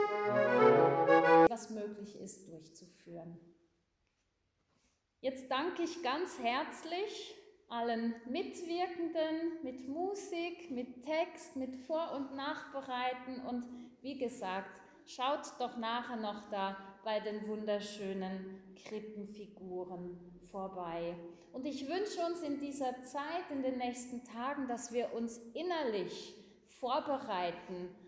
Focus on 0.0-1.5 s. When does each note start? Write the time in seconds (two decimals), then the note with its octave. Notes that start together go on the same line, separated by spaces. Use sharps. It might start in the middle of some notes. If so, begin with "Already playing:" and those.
Already playing: G#4
0.08 G#3
0.25 B2
0.35 C#5
0.41 B2 B4
0.57 C#3 A4
0.74 E3
0.90 E3
1.06 E3 C#5
1.23 E3 B4